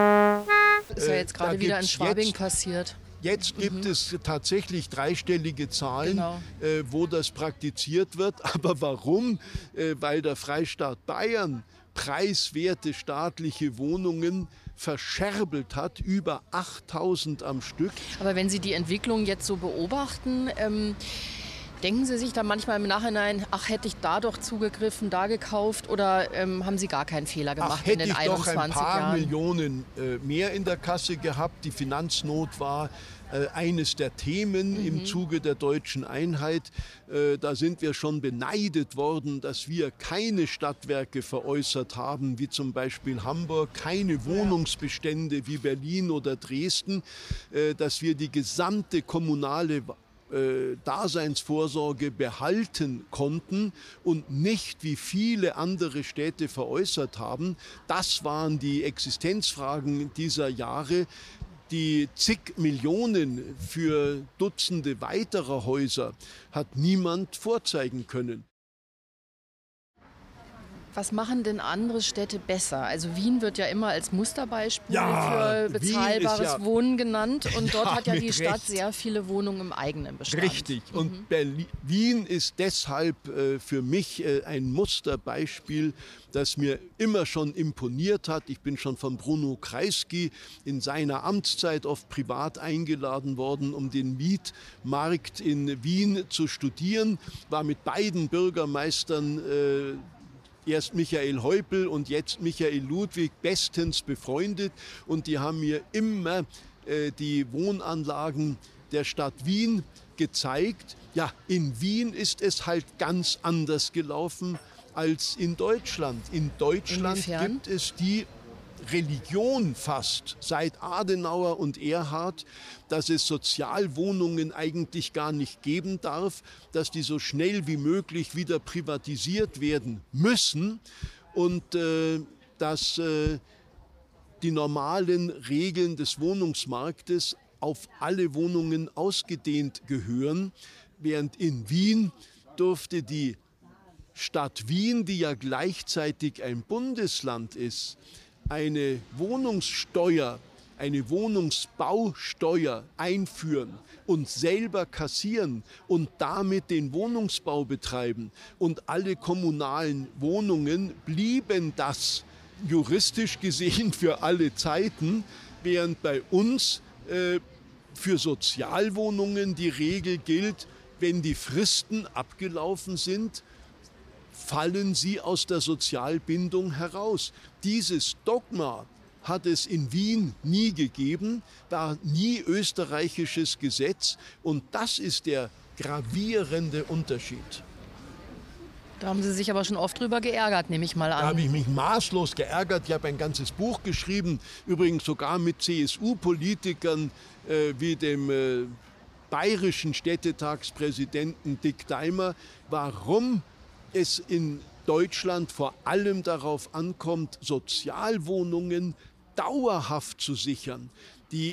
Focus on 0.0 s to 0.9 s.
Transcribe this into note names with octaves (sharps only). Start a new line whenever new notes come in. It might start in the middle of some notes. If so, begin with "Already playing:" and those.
Already playing: G#3
G#4